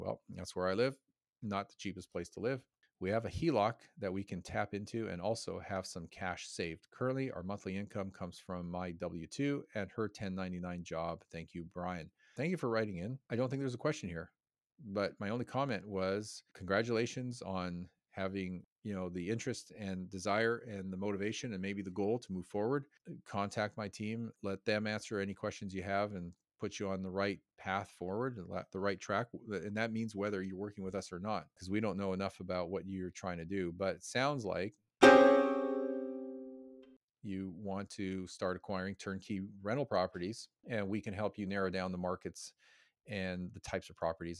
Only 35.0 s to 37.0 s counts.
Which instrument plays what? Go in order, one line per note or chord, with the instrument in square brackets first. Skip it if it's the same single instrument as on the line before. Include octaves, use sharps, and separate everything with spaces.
[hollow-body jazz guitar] C4 C#4 G4 G#4 C5 C#5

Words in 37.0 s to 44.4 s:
you want to start acquiring turnkey rental properties and we can help you narrow down the markets and the types of properties.